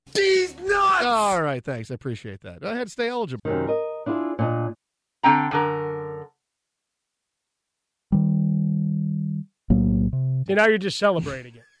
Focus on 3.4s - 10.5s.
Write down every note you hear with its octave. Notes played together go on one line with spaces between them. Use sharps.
F#2 C3 D#3
A#4 D#5
D4 E4 F4 G4 G#4
A#2 D4 D#5
D3 C4 G5 A#5
F#2 D3 A#4
D#3 G3
B1 A2 F#3 A#3
C3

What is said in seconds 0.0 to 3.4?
D's nuts! All right, thanks. I appreciate that. I had to stay eligible.